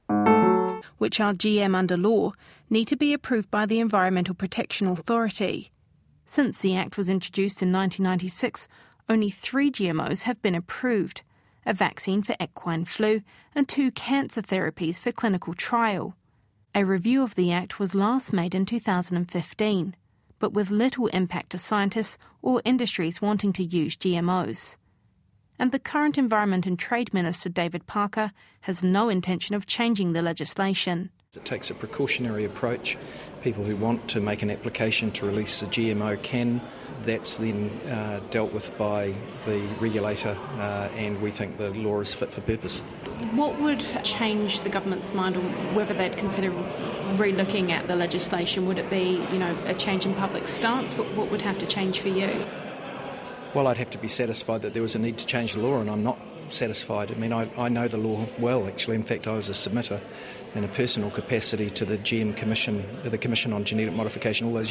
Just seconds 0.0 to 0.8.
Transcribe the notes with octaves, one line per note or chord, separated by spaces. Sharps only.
G#2
A3 A4
F#3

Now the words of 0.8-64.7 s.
which are GM under law, need to be approved by the Environmental Protection Authority. Since the Act was introduced in 1996, only three GMOs have been approved a vaccine for equine flu and two cancer therapies for clinical trial. A review of the Act was last made in 2015, but with little impact to scientists or industries wanting to use GMOs. And the current Environment and Trade Minister, David Parker, has no intention of changing the legislation. It takes a precautionary approach. People who want to make an application to release a GMO can. That's then uh, dealt with by the regulator, uh, and we think the law is fit for purpose. What would change the government's mind on whether they'd consider re-looking at the legislation? Would it be, you know, a change in public stance? But what would have to change for you? Well, I'd have to be satisfied that there was a need to change the law, and I'm not satisfied. I mean, I, I know the law well, actually. In fact, I was a submitter in a personal capacity to the GM Commission, the Commission on Genetic Modification, all those